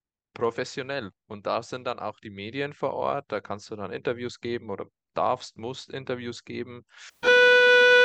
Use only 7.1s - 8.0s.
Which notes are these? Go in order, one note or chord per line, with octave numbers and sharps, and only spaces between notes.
B4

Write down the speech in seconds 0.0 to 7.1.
professionell. Und da sind dann auch die Medien vor Ort. Da kannst du dann Interviews geben oder darfst, musst Interviews geben.